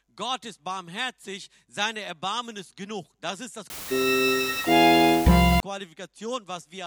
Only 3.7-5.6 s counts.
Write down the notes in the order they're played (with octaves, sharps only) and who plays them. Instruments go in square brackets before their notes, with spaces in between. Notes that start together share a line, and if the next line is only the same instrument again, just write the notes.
[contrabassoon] C3 [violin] E6 A#6
[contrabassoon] E2 [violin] F5 G#5
[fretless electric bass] C2 F3 [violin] F5 B5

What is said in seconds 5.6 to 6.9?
Qualifikation, was wir